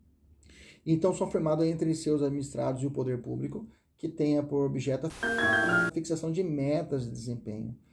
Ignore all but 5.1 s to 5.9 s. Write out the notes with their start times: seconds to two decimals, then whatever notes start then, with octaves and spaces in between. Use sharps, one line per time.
5.23 A#3 G6
5.38 A2 G#6
5.53 G6
5.63 A#1
5.69 F6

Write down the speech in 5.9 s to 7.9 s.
fixação de metas de desempenho,